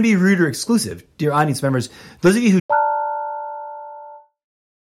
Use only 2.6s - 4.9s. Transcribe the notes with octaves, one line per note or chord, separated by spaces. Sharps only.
D5 A5 A#5 F6 F#6